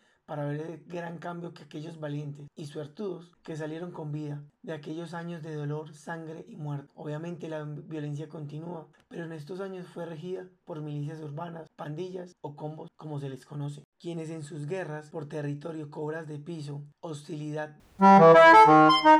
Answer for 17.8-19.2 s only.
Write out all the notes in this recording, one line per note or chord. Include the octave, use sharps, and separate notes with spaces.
G3
E3
E4
A4
D#3
C6
D#4